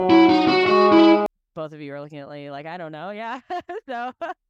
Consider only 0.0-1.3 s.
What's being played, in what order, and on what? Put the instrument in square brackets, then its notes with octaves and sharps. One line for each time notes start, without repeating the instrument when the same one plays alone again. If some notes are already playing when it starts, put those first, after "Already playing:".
Already playing: [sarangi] F#3
[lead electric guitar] E4
D#4
F#4
[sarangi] G#3 [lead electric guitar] F#4
[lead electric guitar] E4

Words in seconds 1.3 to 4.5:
both of you are looking at me like I don't know. Yeah, so